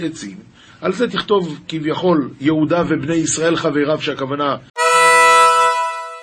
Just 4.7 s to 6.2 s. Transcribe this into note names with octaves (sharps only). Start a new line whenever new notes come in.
B4 E5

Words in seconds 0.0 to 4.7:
עצים, על זה תכתוב כביכול יהודה ובני ישראל חבריו, שהכוונה